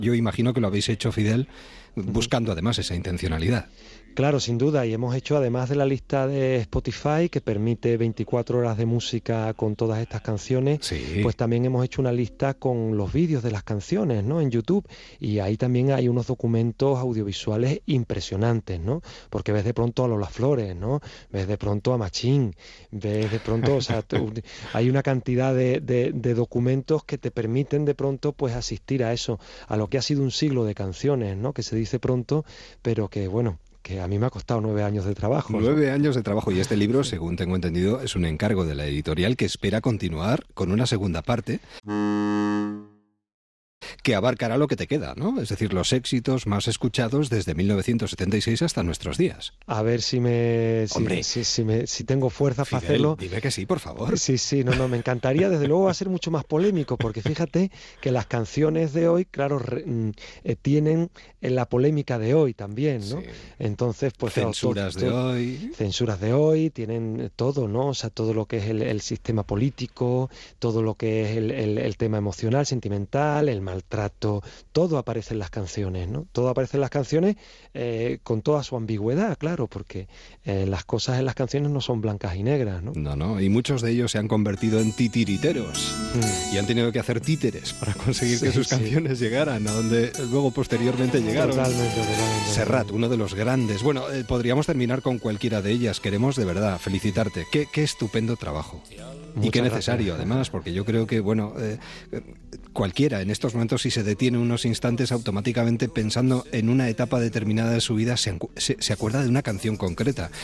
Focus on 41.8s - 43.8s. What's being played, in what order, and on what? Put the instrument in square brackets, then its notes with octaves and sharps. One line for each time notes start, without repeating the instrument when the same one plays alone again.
[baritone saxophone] G#2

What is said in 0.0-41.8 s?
Yo imagino que lo habéis hecho, Fidel, buscando además esa intencionalidad. Claro, sin duda, y hemos hecho además de la lista de Spotify que permite 24 horas de música con todas estas canciones, pues también hemos hecho una lista con los vídeos de las canciones, ¿no? En YouTube y ahí también hay unos documentos audiovisuales impresionantes, ¿no? Porque ves de pronto a Lola Flores, ¿no? Ves de pronto a Machín, ves de pronto, o sea, hay una cantidad de, de documentos que te permiten de pronto pues asistir a eso, a lo que ha sido un siglo de canciones, ¿no? Que se dice pronto, pero que bueno, que a mí me ha costado nueve años de trabajo. Nueve años de trabajo y este libro, según tengo entendido, es un encargo de la editorial que espera continuar con una segunda parte